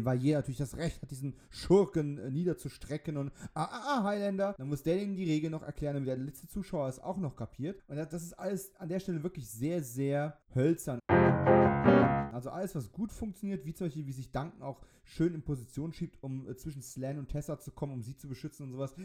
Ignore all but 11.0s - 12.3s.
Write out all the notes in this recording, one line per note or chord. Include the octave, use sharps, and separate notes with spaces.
F2 C3 F3 G#3
F#1
F2 C3 F3 G#3
C#2
B2 G3 A#3 C#4
C#2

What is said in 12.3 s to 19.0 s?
Also alles, was gut funktioniert, wie zum Beispiel, wie sich Duncan auch schön in Position schiebt, um äh, zwischen Slan und Tessa zu kommen, um sie zu beschützen und sowas.